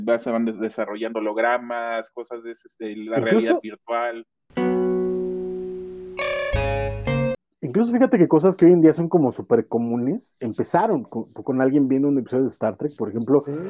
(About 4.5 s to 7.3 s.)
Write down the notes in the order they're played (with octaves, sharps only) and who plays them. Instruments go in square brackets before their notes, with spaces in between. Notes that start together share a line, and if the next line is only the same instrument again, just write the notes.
[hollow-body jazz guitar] F#3 B3
[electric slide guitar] C#5 D5
[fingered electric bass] G#1 D#2 G#2 [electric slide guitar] G#4 C#5
[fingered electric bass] C#3 [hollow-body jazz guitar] A#3 [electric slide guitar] C5